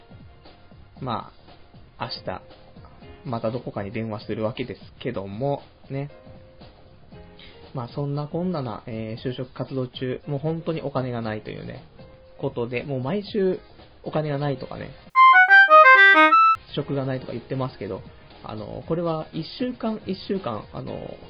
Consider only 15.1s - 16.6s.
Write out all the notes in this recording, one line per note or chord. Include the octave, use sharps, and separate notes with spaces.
C6
F#5
G5
D#5
C5
G4
D#4
E6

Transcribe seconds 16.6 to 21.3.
職がないとか言ってますけど、あの、これは1週間1週間、あの、